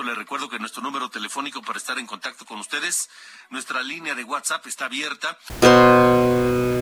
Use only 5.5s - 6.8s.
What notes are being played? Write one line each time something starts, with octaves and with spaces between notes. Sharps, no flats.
B2 A#4 C5 C6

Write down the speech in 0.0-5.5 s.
le recuerdo que nuestro número telefónico para estar en contacto con ustedes, nuestra línea de WhatsApp está abierta.